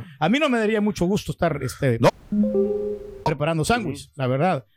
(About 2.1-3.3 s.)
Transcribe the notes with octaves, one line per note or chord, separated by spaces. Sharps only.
G#3
C5
G4
G#4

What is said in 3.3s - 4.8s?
preparando sándwich, la verdad.